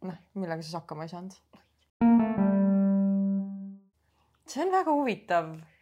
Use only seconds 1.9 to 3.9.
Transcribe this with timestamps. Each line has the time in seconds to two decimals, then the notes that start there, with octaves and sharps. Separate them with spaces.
2.01 A#3
2.19 A3
2.38 G3